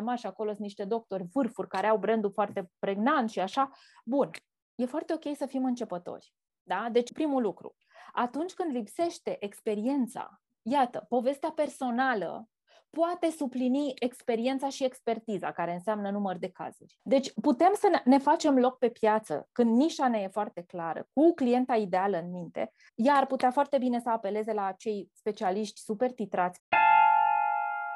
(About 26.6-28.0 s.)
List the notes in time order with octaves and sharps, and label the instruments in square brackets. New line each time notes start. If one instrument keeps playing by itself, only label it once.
[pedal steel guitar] F5 G#5 A5